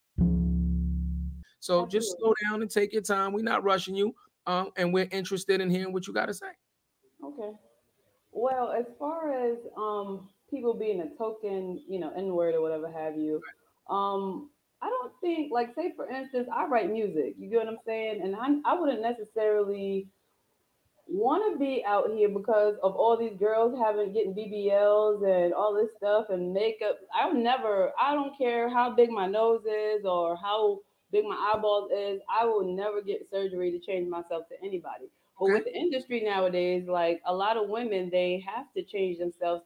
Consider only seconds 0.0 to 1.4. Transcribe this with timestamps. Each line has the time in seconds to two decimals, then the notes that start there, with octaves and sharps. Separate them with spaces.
0.18 C#2 F3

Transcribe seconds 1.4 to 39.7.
So just slow down and take your time. We're not rushing you, um, and we're interested in hearing what you got to say. Okay. Well, as far as um people being a token, you know, N word or whatever have you, um, I don't think like say for instance, I write music. You get what I'm saying? And I I wouldn't necessarily want to be out here because of all these girls having getting BBLs and all this stuff and makeup. I would never. I don't care how big my nose is or how big my eyeballs is. I will never get surgery to change myself to anybody. But with the industry nowadays, like a lot of women, they have to change themselves